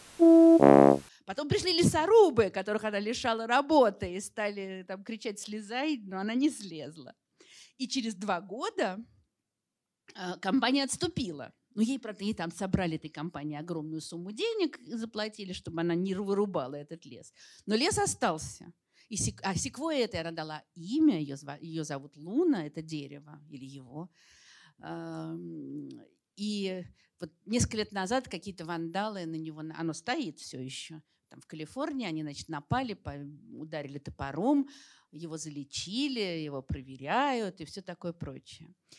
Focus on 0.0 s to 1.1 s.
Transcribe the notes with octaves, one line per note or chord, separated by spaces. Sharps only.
E4
C#2